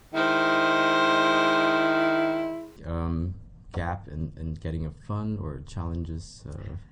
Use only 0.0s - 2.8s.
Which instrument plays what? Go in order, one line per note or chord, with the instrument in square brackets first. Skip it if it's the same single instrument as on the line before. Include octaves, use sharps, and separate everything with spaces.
[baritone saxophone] D#3 [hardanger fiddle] G#3 C5 [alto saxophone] E4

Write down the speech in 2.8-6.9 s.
Um, gap in, in getting a fund or challenges? Uh,